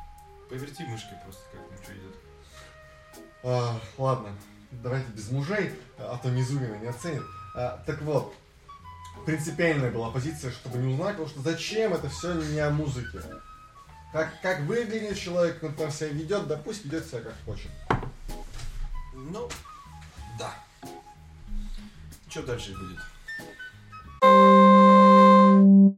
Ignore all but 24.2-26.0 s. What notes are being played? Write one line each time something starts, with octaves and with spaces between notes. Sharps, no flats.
G3 C5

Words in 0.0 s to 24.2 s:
Поверти мышкой просто, как там что идет. А, ладно, давайте без мужей, а то Мизулина не оценит. А, так вот, принципиальная была позиция, чтобы не узнать, потому что зачем это все не о музыке. Как, как выглядит человек, как он там себя ведет, да пусть ведет себя как хочет. Ну, да. Что дальше будет?